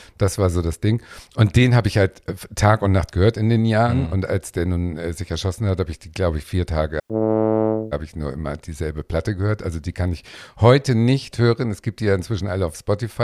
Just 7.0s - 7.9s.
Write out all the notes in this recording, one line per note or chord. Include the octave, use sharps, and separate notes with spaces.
A2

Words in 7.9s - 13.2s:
habe ich nur immer dieselbe Platte gehört. Also die kann ich heute nicht hören. Es gibt die ja inzwischen alle auf Spotify.